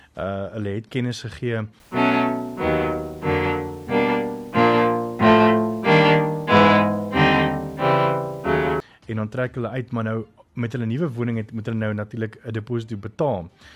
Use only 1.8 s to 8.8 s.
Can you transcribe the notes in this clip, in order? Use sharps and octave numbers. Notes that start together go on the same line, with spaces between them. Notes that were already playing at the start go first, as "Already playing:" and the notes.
B2 F#3 A3 C#4
D#2 D#3 F#3 B3
F2 D3 F#3 A#3 D4
B2 G3 A#3 D4
A#2 F3 A#3 D4
A2 F3 A3
D#3 G3 A#3 D4
G#2 E3 G#3 B3
D#2 D3 G3 C4 D#4
C#3 E3 G3 C4
D#2 C#3 F#3 A3